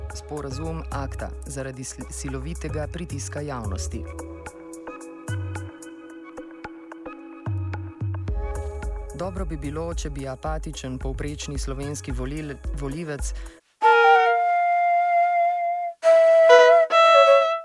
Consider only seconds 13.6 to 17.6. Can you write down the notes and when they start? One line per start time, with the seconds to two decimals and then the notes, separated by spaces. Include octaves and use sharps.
13.82 A#4 A5
13.93 G#5
14.04 G5
14.15 F#5
14.26 F5
16.04 E5
16.49 B4
16.92 D#5 E5
17.03 D#5
17.15 C#5
17.26 C#5